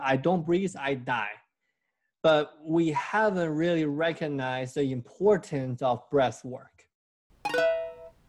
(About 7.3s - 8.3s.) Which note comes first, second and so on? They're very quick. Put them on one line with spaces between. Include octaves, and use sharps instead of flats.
G#5 A#5 B4 E5